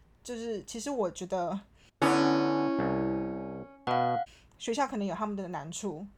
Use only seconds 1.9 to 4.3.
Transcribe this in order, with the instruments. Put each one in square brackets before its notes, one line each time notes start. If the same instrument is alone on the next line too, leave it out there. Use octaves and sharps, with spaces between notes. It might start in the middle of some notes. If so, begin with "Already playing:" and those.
[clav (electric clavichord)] D3 B3 [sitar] C#4 [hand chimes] E4 C#5
[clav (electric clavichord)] C2
[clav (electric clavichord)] B2 [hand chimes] F5 F#5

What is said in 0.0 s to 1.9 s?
就是其实我觉得